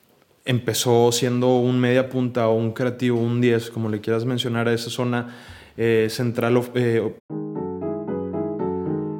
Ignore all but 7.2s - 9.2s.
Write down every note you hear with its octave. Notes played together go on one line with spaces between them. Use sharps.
D#3 G#3
F#2 F#4 A4
D#3 G#3 E4 G#4
F#2 G#4 B4
D#3 G#3 E4 G#4
F#2 F#4 A4
D#3 G#3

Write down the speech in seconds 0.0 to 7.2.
empezó siendo un media punta o un creativo, un 10, como le quieras mencionar a esa zona eh, central of- eh,